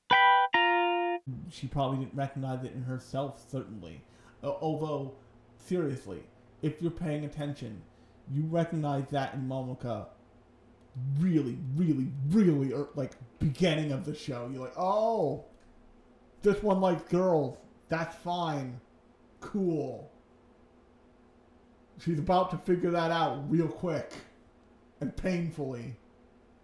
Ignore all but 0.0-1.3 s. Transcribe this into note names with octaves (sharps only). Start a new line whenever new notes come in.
B4 G5 B5
F4 A#5